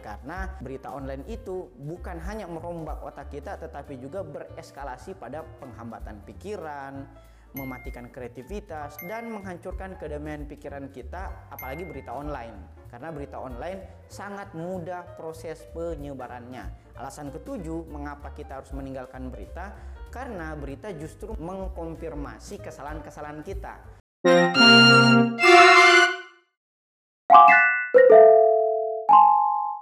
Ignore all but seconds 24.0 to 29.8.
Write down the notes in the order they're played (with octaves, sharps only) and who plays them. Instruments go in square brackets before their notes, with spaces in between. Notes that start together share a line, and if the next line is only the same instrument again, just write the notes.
[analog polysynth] F3 C4 A#6
[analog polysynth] C3 A#3 [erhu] F6
[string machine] F4 F#4 E6 [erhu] F5 [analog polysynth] D6 E7
[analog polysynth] C6 D6 [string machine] F#6
[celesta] F5 F#5 G#5 C6 D6
F#6 A6 B6 C7 E7
B4 C5 A#6
A4 E5 F5
G#5 A5 C6